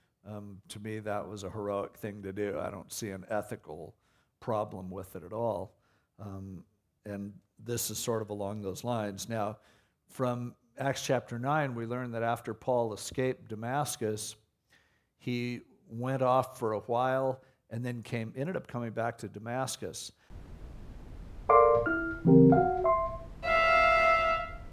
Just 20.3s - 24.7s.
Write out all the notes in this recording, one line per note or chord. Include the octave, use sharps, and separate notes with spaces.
A4 A#4 D5 F5 C6 D6
E4 F6
C#3 E3 F#3 C4 G4 A#4
F#4 F5
E5 C6
E5 F5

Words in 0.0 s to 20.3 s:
Um, to me, that was a heroic thing to do. I don't see an ethical problem with it at all. Um, and this is sort of along those lines. Now, from Acts chapter 9, we learn that after Paul escaped Damascus, he went off for a while and then came, ended up coming back to Damascus